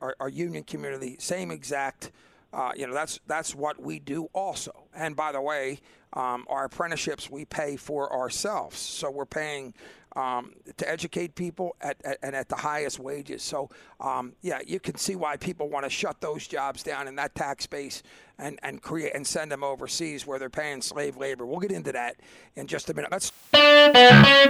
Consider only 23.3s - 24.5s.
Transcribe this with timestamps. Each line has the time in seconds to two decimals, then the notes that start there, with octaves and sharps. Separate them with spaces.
23.54 D4
23.95 B3
24.10 C#2
24.24 C#4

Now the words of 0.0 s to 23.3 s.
our, our union community, same exact uh, you know, that's that's what we do also. And by the way, um, our apprenticeships we pay for ourselves, so we're paying um, to educate people at, at, and at the highest wages. So um, yeah, you can see why people want to shut those jobs down in that tax base and and create and send them overseas where they're paying slave labor. We'll get into that in just a minute. Let's